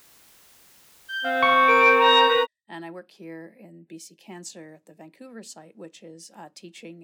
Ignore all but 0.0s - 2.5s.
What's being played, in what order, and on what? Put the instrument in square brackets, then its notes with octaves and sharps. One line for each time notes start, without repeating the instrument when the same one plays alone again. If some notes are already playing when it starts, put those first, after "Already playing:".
[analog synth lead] G6
[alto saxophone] C4 [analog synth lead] F5
[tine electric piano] C#6
[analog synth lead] A#4 [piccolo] D7
[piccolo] A#5
[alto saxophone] B4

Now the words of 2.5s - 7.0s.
And I work here in BC Cancer at the Vancouver site, which is a teaching